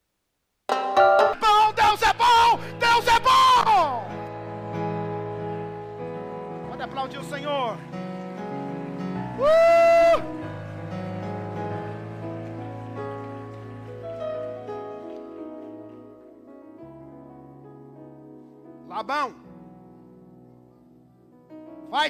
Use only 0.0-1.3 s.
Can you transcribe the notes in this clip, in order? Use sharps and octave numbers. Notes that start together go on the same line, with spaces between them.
G3 C4
F#4 D5 E5 G5 F6
G#3 A4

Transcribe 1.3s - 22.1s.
bom, Deus é bom, Deus é bom. Pode aplaudir o Senhor. Uh! Labão vai